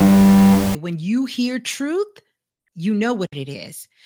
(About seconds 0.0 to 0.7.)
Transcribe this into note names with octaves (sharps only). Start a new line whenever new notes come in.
G2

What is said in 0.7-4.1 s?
When you hear truth you know what it is.